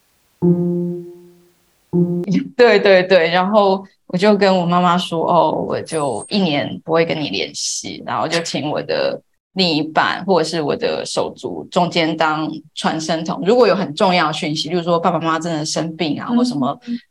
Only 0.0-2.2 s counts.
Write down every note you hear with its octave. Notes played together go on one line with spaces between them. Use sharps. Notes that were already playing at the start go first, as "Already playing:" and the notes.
F3
F3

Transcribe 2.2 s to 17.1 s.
对对对，然后我就跟我妈妈说：“哦，我就一年不会跟你联系，然后就请我的另一半或者是我的手足中间当传声筒，如果有很重要的讯息，就是说爸爸妈妈真的生病啊，或什么。”